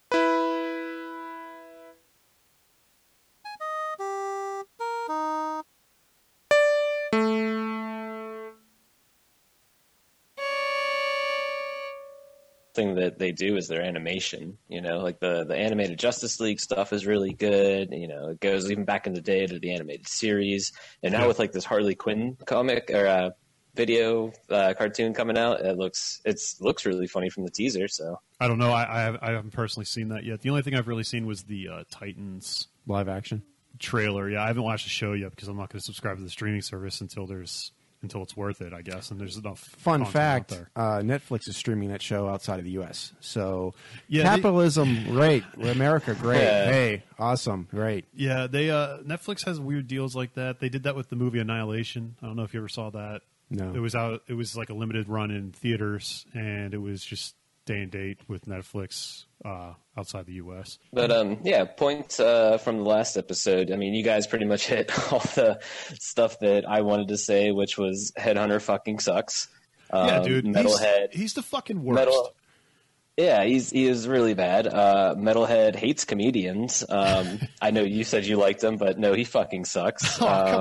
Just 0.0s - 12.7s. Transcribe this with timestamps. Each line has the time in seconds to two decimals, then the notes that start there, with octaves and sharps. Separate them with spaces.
0.12 E4 B4
3.45 G#5
3.60 D#5
3.99 G4
4.80 A#4
5.08 D#4
6.51 D5
7.13 A3
10.39 C#5 D5